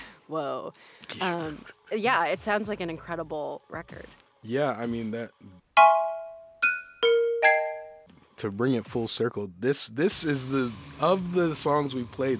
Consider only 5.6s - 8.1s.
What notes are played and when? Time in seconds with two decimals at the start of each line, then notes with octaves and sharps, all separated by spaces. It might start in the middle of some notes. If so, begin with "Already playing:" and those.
5.77 E5 G#5 C6 C#6 F6
6.62 F6 F#6 D#7
7.03 A#4 C#7
7.42 D#5 G5 A5 G#6 C7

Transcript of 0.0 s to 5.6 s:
whoa. Um, yeah, it sounds like an incredible record. Yeah, I mean that